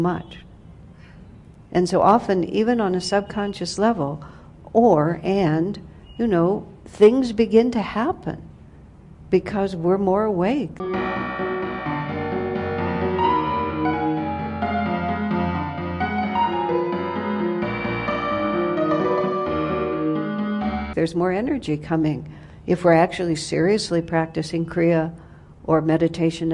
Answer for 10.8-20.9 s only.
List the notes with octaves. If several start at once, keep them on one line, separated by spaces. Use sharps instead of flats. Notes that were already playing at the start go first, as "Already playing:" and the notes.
Already playing: F#3 D6
B1
B1
F#3
B1
D3
F#1
F#3
F#1
F2
F#3
A#5
D#2 B5
F1
D#3
F#5
D#3 G#5
F1
F1
G#3 F5
F2
G#3
F2
D3
F2
G#3 F#5
F#5
F#2
A#5
F3
G#5
F3 B4
F#2
G#3
F3
A#1
A#1
A#1 D5
G#2
F3
D#3 D#5
D5
F#3 B4
D5
F#3
D#2
F#3
D#3
G#3
G#3
D2